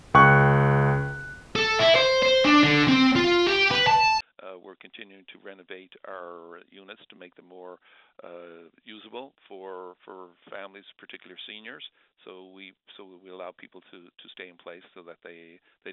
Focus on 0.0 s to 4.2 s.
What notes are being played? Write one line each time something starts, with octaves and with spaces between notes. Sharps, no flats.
C#2 G5 C#6 F#6
A4
E4
C5
C5
D4
D3
C4
F4
G4
B4
A5